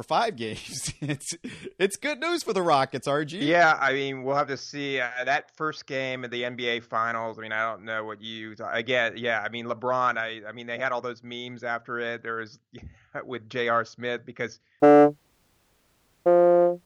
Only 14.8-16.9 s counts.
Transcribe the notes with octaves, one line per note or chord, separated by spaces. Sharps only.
D3
F3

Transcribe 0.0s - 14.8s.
five games. it's it's good news for the Rockets, RG. Yeah, I mean we'll have to see uh, that first game of the NBA Finals. I mean I don't know what you again. Yeah, I mean LeBron. I I mean they had all those memes after it. There was with J.R. Smith because